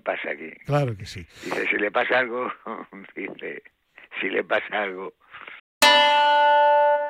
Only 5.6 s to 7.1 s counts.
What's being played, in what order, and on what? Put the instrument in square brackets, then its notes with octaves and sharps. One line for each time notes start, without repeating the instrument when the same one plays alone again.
[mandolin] D4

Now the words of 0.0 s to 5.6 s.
pase aquí. Claro que sí. Dice, si le pasa algo, dice, si le pasa algo,